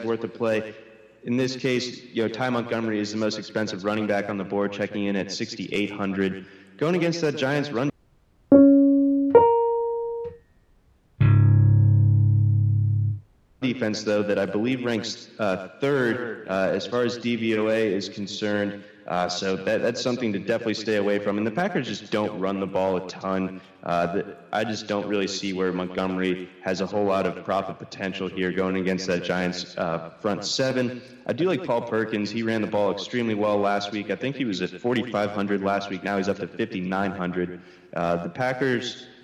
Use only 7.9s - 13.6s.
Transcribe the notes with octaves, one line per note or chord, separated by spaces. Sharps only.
C#4
A#4
G#2 C#3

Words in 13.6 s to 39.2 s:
defense, though, that I believe ranks uh, third uh, as far as DVOA is concerned. Uh, so that, that's something to definitely stay away from. And the Packers just don't run the ball a ton. Uh, the, I just don't really see where Montgomery has a whole lot of profit potential here going against that Giants uh, front seven. I do like Paul Perkins. He ran the ball extremely well last week. I think he was at 4,500 last week. Now he's up to 5,900. Uh, the Packers